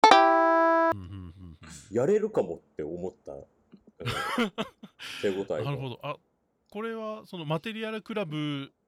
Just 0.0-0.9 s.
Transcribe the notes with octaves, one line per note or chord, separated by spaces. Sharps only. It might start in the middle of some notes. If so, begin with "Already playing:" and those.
A4
E4 G4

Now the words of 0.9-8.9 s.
やれるかもって思った、うん。手応うん、えが。なるほど。あこれはそのマテリアルクラブ